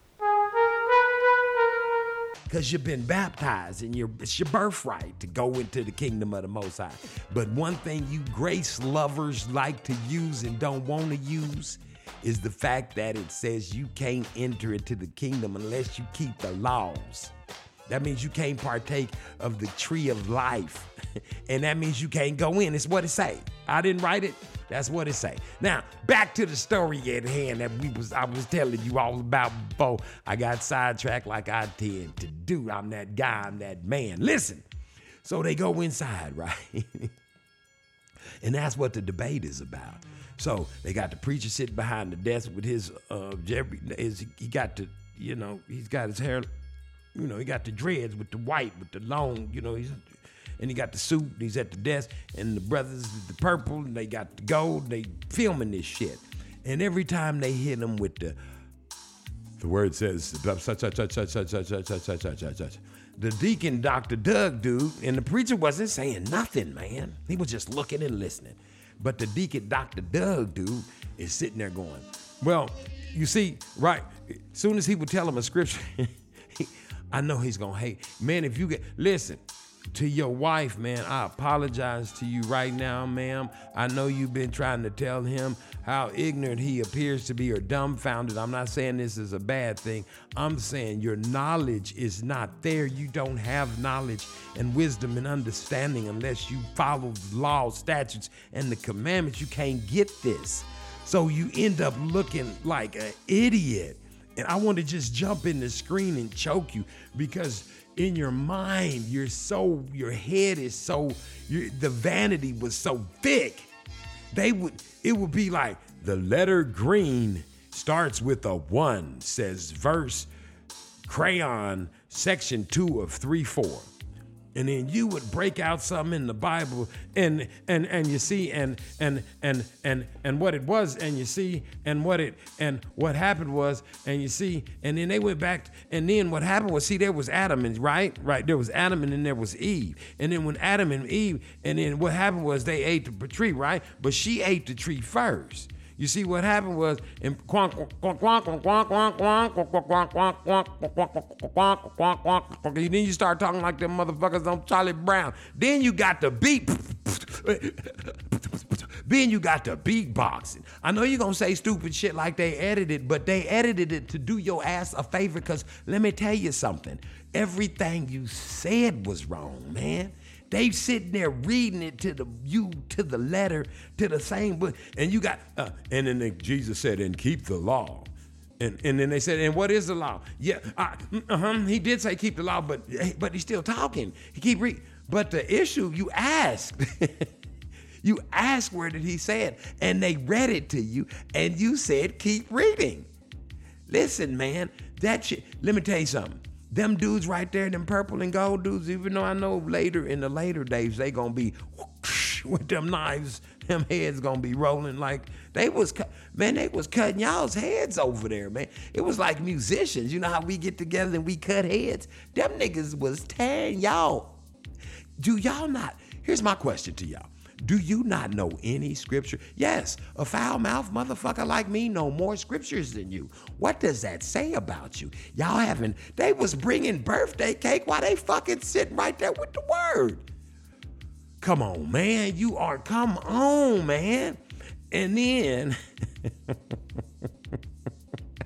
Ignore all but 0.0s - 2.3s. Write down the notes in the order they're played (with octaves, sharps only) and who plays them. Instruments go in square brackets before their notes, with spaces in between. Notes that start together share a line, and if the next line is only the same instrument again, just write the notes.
[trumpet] G#4
A#4
B4
B4
A#4
A#4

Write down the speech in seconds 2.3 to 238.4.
Because you've been baptized and you're, it's your birthright to go into the kingdom of the Most High. But one thing you grace lovers like to use and don't want to use is the fact that it says you can't enter into the kingdom unless you keep the laws. That means you can't partake of the tree of life. and that means you can't go in. It's what it say. I didn't write it. That's what it say. Now, back to the story at hand that we was I was telling you all about before I got sidetracked like I tend to do. I'm that guy, I'm that man. Listen. So they go inside, right? And that's what the debate is about. So they got the preacher sitting behind the desk with his uh his, he got the you know, he's got his hair you know, he got the dreads with the white, with the long, you know, he's and he got the suit, and he's at the desk, and the brothers the purple, and they got the gold, they filming this shit. And every time they hit him with the the word says such such such such such such such such such such such. The deacon, Dr. Doug, dude, and the preacher wasn't saying nothing, man. He was just looking and listening. But the deacon, Dr. Doug, dude, is sitting there going, Well, you see, right, soon as he would tell him a scripture, I know he's gonna hate. Man, if you get listen to your wife, man, I apologize to you right now, ma'am. I know you've been trying to tell him how ignorant he appears to be or dumbfounded. I'm not saying this is a bad thing. I'm saying your knowledge is not there. You don't have knowledge and wisdom and understanding unless you follow the law, statutes, and the commandments. You can't get this. So you end up looking like an idiot. And I want to just jump in the screen and choke you because in your mind, you're so, your head is so, the vanity was so thick. They would, it would be like the letter green starts with a one, says verse crayon, section two of three four and then you would break out something in the Bible, and and and you see, and and and and and what it was, and you see, and what it and what happened was, and you see, and then they went back, and then what happened was, see, there was Adam and right, right, there was Adam, and then there was Eve, and then when Adam and Eve, and then what happened was they ate the tree, right, but she ate the tree first. You see, what happened was, and then you start talking like them motherfuckers on Charlie Brown. Then you got the beat. Then you got the beatboxing. I know you're gonna say stupid shit like they edited, but they edited it to do your ass a favor. Cause let me tell you something. Everything you said was wrong, man. They sitting there reading it to the you to the letter to the same book, and you got uh, and then they, Jesus said, "And keep the law." And, and then they said, and what is the law? Yeah, I, uh huh. He did say keep the law, but but he's still talking. He keep reading. But the issue you asked, you asked where did he say it, and they read it to you, and you said keep reading. Listen, man, that shit. Let me tell you something. Them dudes right there, them purple and gold dudes. Even though I know later in the later days they gonna be whoosh with them knives, them heads gonna be rolling like they was. Cu- man, they was cutting y'all's heads over there, man. It was like musicians. You know how we get together and we cut heads. Them niggas was tearing y'all. Do y'all not? Here's my question to y'all. Do you not know any scripture? Yes, a foul mouth motherfucker like me know more scriptures than you. What does that say about you? Y'all haven't, they was bringing birthday cake while they fucking sitting right there with the word. Come on, man. You are, come on, man. And then,